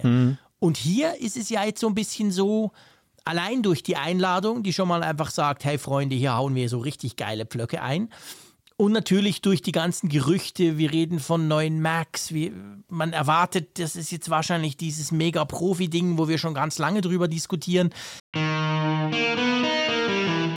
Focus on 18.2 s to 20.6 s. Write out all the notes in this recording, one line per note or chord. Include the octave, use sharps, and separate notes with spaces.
D#3
A#3
B3
D#4
A#3
G3
E3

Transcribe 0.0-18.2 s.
Mhm. Und hier ist es ja jetzt so ein bisschen so, allein durch die Einladung, die schon mal einfach sagt, hey Freunde, hier hauen wir so richtig geile Pflöcke ein. Und natürlich durch die ganzen Gerüchte, wir reden von neuen Macs, wie, man erwartet, das ist jetzt wahrscheinlich dieses Mega-Profi-Ding, wo wir schon ganz lange drüber diskutieren.